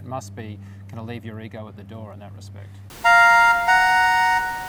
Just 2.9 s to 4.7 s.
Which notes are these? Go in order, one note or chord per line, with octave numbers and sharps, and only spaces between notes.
F5 A#5
F#5 A#5